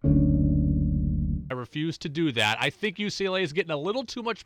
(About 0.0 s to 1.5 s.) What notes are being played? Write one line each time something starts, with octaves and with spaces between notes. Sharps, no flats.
F#1 D2 D3 C#4